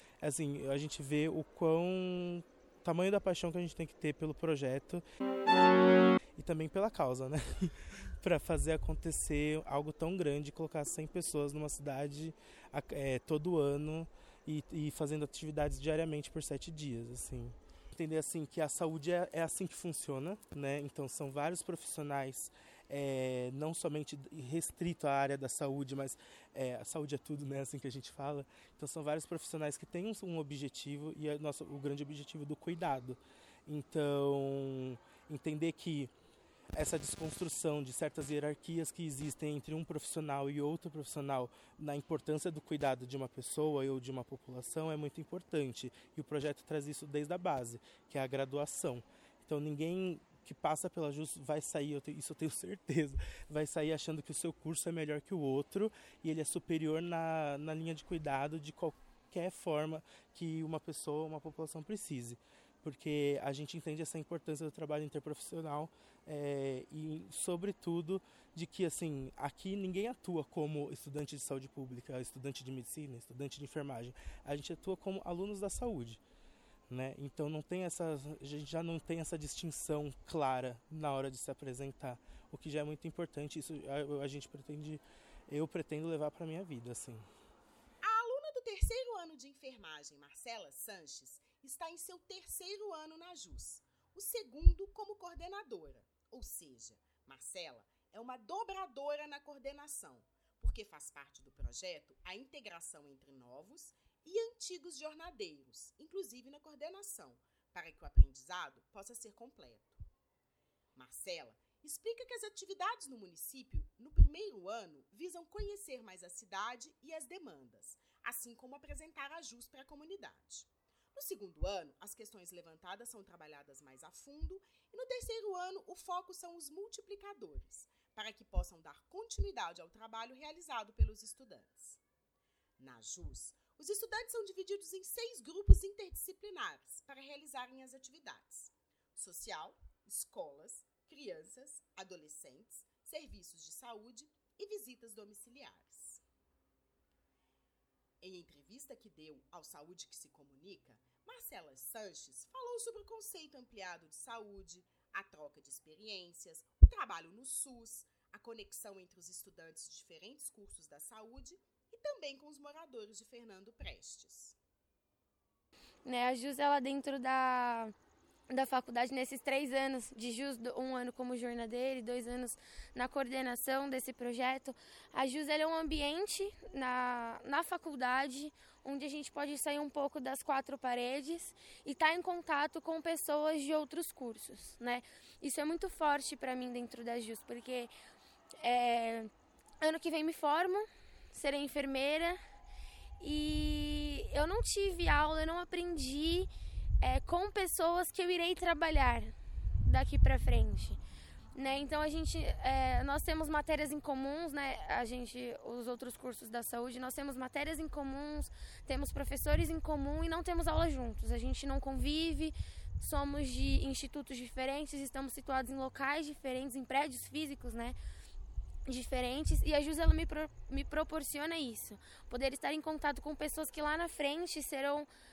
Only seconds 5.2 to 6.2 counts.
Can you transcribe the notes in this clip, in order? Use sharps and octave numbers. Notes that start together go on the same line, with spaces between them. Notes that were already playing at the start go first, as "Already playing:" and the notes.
Already playing: G3 C4
F#3 A#3 C#4 A5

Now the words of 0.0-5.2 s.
assim, a gente vê o quão tamanho da paixão que a gente tem que ter pelo projeto